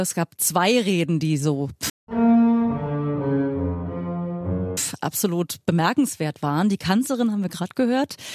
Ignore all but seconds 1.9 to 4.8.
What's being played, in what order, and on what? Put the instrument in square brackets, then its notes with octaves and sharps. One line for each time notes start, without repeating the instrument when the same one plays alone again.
[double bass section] A#3
D3
C#3
F2
F3
F#2